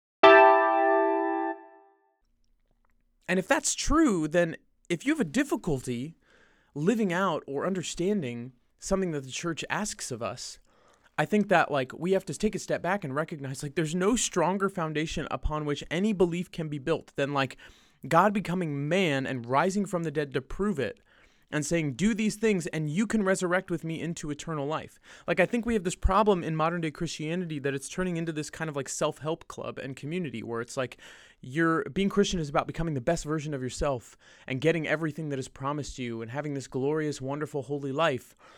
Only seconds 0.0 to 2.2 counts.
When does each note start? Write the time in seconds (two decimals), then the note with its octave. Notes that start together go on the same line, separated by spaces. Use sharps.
0.23 E4 G4 A5